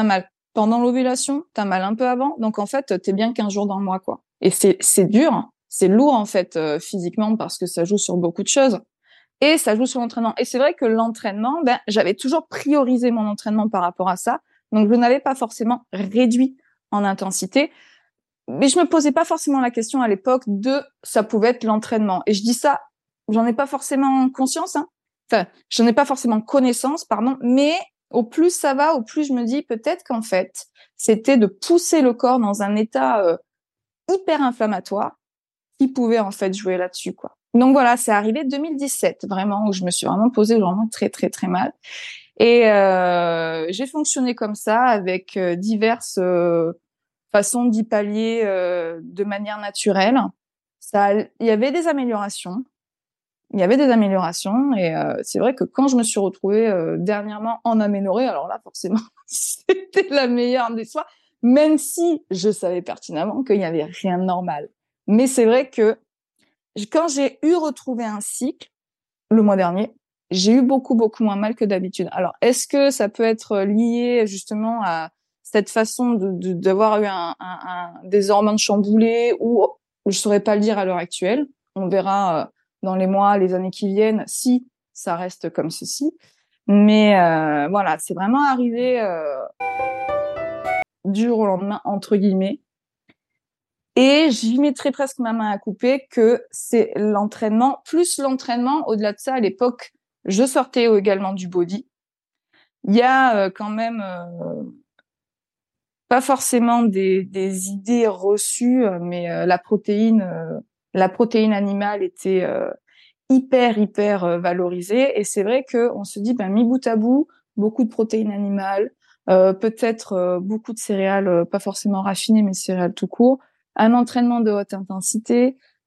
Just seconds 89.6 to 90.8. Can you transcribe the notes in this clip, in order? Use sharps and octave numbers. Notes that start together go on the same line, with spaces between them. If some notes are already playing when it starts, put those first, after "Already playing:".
Already playing: B4 G5
C5
D5
E5
E5 F#5